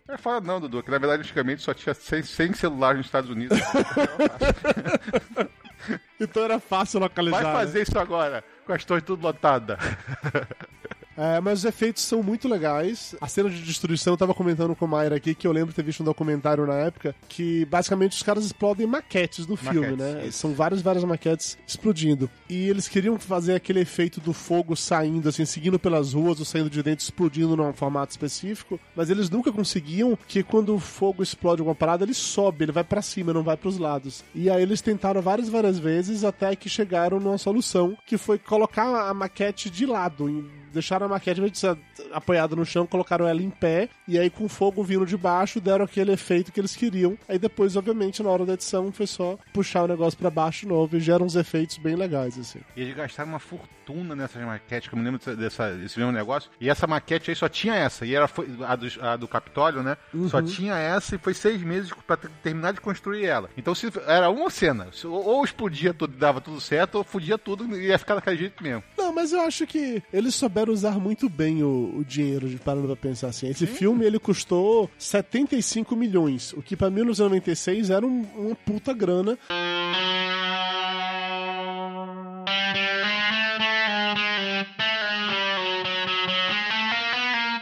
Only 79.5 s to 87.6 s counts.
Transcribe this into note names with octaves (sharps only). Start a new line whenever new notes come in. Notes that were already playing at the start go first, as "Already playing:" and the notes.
Already playing: F3
F#3
G3
G3
G#3
A3
A3
G#3
G#3
G3
A3
G#3
G3
F#3
F#3
F#3
F#3
G#3
A3
A#3
B3
A#3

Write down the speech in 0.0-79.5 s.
Não é foda não, Dudu, que na verdade antigamente só tinha 100, 100 celulares nos Estados Unidos. Então era fácil localizar. Vai né? fazer isso agora, com as torres tudo lotadas. É, mas os efeitos são muito legais. A cena de destruição, eu tava comentando com o Mayra aqui, que eu lembro de ter visto um documentário na época, que basicamente os caras explodem maquetes do filme, Maquetes, né? isso. São várias, várias maquetes explodindo. E eles queriam fazer aquele efeito do fogo saindo, assim, seguindo pelas ruas ou saindo de dentro, explodindo num formato específico, mas eles nunca conseguiam que quando o fogo explode alguma parada, ele sobe, ele vai pra cima, não vai pros lados. E aí eles tentaram várias, várias vezes até que chegaram numa solução, que foi colocar a maquete de lado, em deixaram a maquete apoiada no chão, colocaram ela em pé, e aí com fogo vindo de baixo, deram aquele efeito que eles queriam. Aí depois, obviamente, na hora da edição, foi só puxar o negócio pra baixo de novo e geram uns efeitos bem legais, assim. E eles gastaram uma fortuna nessas maquetes, que eu me lembro dessa, dessa- desse mesmo negócio. E essa maquete aí só tinha essa. E era a, do, a do Capitólio, né? Só tinha essa e foi seis meses pra ter- terminar de construir ela. Então se era uma cena. Ou, ou explodia tudo e dava tudo certo, ou fudia tudo e ia ficar daquele jeito mesmo. Não, mas eu acho que eles souberam usar muito bem o, o dinheiro, de parando pra pensar assim. Esse filme, ele custou 75 milhões, o que pra 1996 era um- uma puta grana.